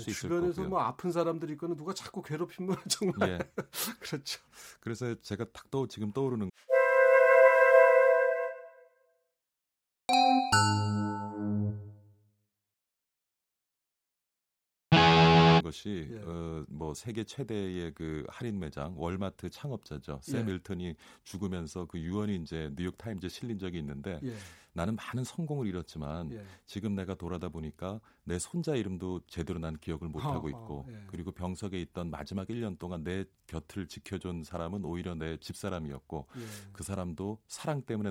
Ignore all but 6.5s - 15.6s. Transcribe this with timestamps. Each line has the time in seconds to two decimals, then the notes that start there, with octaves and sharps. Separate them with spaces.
6.70 B4 C5 E5
10.09 C4 F#5 G5
10.52 G#2 A5 E6 F#6
14.92 E3 G#4